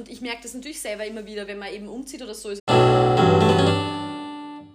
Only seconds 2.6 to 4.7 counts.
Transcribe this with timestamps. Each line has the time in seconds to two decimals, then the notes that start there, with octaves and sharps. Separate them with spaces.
2.68 B1 A2 F#3 D4
3.17 A1 G2 F#3
3.41 A3
3.49 B3
3.59 C#4
3.67 D4